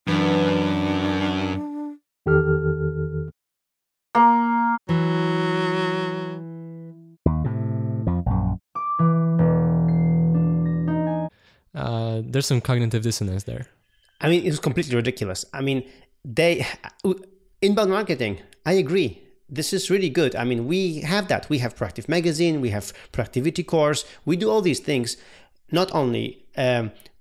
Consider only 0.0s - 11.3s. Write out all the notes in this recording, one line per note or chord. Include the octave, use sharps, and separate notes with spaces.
F#2 E3 D4 B4
E2 D#3 G4 A4 F6
A#3
E3 F#3
D#2
A2 C3
F2 F3
A#1 F#2
D6
E3
E1
C7
D4
A#6
D#4
G#5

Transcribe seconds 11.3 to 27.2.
uh, there's some cognitive dissonance there. I mean, it was completely ridiculous. I mean, they inbound marketing. I agree. This is really good. I mean, we have that. We have Proactive Magazine. We have productivity Course. We do all these things. Not only, um,